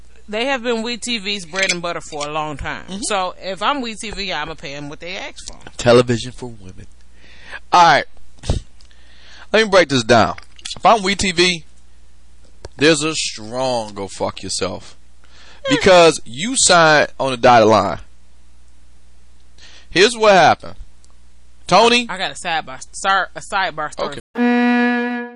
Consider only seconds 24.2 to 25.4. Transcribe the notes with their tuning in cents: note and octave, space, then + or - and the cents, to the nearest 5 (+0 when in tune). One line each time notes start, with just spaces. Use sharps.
B3 -35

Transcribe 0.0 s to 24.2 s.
they have been We TV's bread and butter for a long time, mm-hmm. so if I'm We TV, I'm gonna pay them what they ask for. Television for women. Alright. Let me break this down. If I'm WeTV, there's a strong go fuck yourself. Hmm. Because you signed on the dotted line. Here's what happened. Toni, I got a sidebar, a sidebar story Okay.